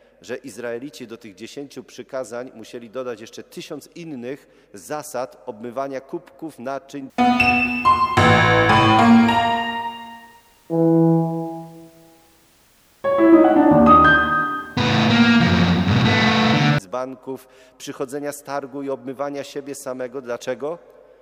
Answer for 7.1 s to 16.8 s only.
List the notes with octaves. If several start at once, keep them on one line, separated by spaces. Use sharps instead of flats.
B3
E7
C6
A1
A2
A#3
A#5
E3
C#5
E4
D#4
F#5
D4
D#2
D#6
G6
A2 B3
A#3
F#2 F3
G#2 B2
A3 B3
D3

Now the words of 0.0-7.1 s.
że Izraelici do tych dziesięciu przykazań musieli dodać jeszcze tysiąc innych zasad obmywania kubków, naczyń,